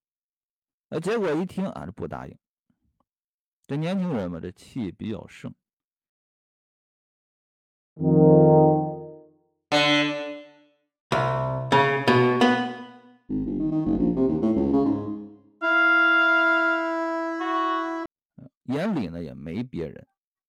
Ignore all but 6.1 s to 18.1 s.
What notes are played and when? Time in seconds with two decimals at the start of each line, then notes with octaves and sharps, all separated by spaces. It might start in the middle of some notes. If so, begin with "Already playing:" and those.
8.00 F2 D#3
9.72 D3
11.12 C2
11.72 C#3
12.08 B2
12.41 B3
13.29 G#1
13.46 G1
13.59 D#3
13.71 D#3
13.86 F#1
13.98 A#1
14.16 C3
14.28 D#2
14.42 A2
14.56 C#2
14.73 C#3
14.85 G#2
15.62 E4 F5
17.40 F#4